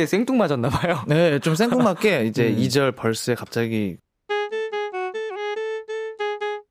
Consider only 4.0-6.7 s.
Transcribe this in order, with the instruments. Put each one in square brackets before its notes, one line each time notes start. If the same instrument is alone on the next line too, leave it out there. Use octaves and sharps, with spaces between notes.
[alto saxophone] G#4
A4
G#4
F#4
A4
F#4
G#4
A4
A4
G#4
G#4